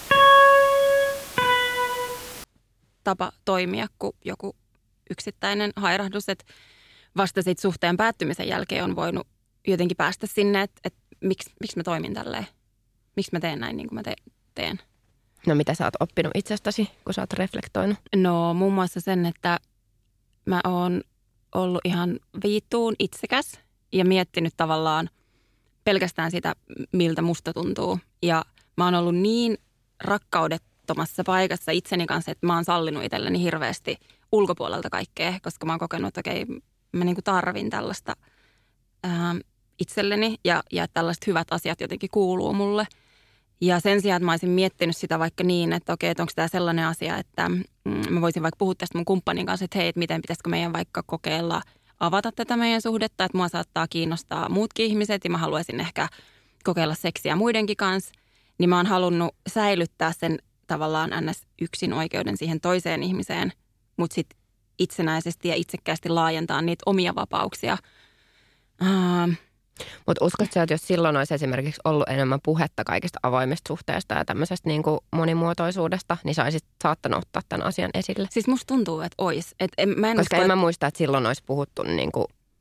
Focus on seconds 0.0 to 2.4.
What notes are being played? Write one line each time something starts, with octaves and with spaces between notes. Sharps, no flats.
C#5
B4